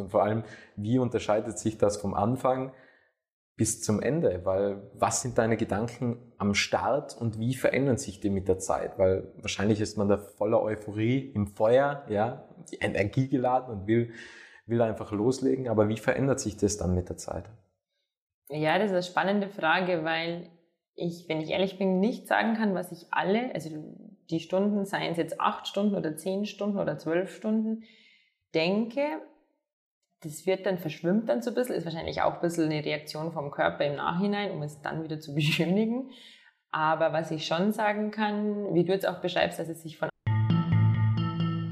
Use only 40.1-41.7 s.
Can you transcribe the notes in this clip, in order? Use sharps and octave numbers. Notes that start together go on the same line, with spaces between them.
A2
E3
A2
A2
E3
E3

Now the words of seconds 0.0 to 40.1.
Und vor allem, wie unterscheidet sich das vom Anfang bis zum Ende? Weil was sind deine Gedanken am Start und wie verändern sich die mit der Zeit? Weil wahrscheinlich ist man da voller Euphorie im Feuer, ja, die Energie geladen und will, will einfach loslegen. Aber wie verändert sich das dann mit der Zeit? Ja, das ist eine spannende Frage, weil ich, wenn ich ehrlich bin, nicht sagen kann, was ich alle, also die Stunden, seien es jetzt acht Stunden oder zehn Stunden oder zwölf Stunden, denke, das wird dann, verschwimmt dann so ein bisschen, ist wahrscheinlich auch ein bisschen eine Reaktion vom Körper im Nachhinein, um es dann wieder zu beschönigen. Aber was ich schon sagen kann, wie du jetzt auch beschreibst, dass es sich von